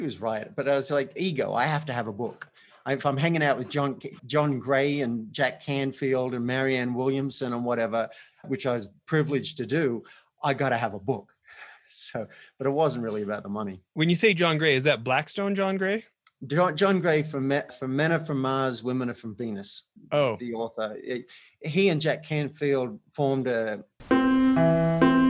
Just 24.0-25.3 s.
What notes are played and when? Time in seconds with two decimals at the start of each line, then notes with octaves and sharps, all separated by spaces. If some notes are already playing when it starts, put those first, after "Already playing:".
24.11 C4
24.56 E3
25.01 C4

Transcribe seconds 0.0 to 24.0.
was right. But I was like, ego. I have to have a book. If I'm hanging out with John John Gray and Jack Canfield and Marianne Williamson and whatever, which I was privileged to do, I got to have a book so, but it wasn't really about the money. When you say John Gray, is that Blackstone John Gray? John, John Gray from from Men Are From Mars, Women Are From Venus. Oh, the author. He and Jack Canfield formed a,